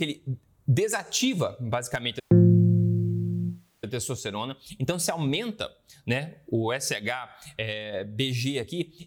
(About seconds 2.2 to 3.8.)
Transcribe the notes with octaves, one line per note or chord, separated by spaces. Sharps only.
A2 F3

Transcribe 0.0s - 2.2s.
que ele desativa basicamente